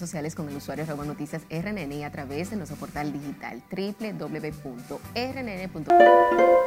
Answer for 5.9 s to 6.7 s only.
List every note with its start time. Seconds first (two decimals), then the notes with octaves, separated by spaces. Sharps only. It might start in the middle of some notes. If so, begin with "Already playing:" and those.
Already playing: F4
6.00 D5
6.06 B4
6.31 F4
6.38 C5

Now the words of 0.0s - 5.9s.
sociales con el usuario arroba noticias RNN a través de nuestro portal digital www.rnn.com.do